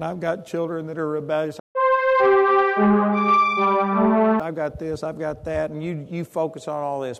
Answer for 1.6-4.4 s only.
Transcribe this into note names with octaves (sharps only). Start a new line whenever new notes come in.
C5
G4
G#3
D6
G3
A3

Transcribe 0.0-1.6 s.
I've got children that are rebellious.